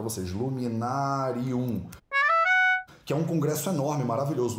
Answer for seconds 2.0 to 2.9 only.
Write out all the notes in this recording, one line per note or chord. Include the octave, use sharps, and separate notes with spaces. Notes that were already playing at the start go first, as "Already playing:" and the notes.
C#5
D5
E5
F#5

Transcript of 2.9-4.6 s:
que é um congresso enorme, maravilhoso.